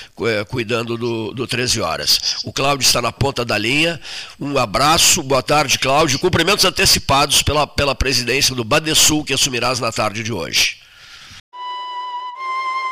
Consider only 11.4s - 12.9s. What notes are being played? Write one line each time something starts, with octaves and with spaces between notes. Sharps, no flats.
B5
C6